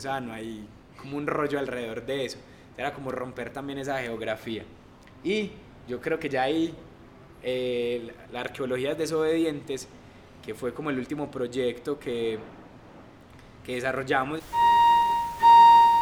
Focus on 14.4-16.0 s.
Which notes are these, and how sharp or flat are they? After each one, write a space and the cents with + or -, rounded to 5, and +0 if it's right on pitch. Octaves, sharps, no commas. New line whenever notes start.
A#5 +10
A#5 +0